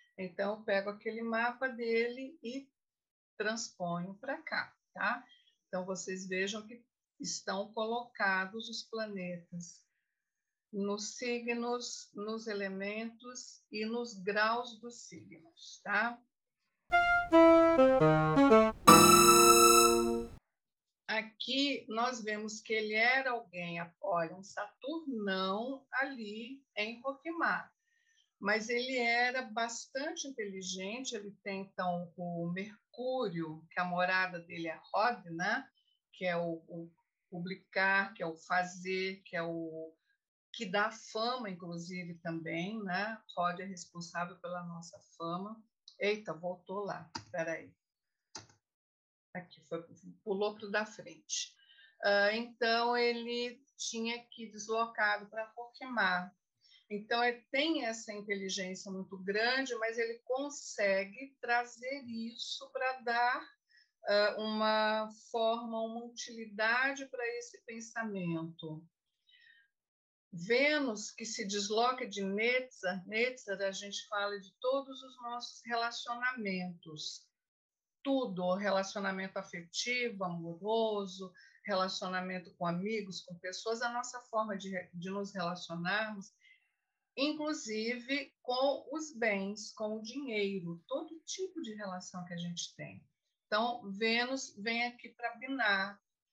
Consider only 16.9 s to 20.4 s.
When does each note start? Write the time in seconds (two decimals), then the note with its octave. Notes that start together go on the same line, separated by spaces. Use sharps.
16.93 F5
17.33 E4
17.78 C4
18.01 D#3
18.37 C#4
18.51 A3
18.87 G#2 E3 A#3 F4 D6 E6